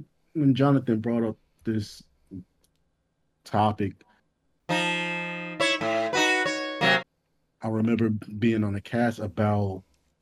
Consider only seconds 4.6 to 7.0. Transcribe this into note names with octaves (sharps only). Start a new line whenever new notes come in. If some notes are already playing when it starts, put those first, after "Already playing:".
F3 D#4
E4 C#5
A2
D#4 F#4 B4
C#5
C3 F#3 A#3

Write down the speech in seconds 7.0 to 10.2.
I remember being on a cast about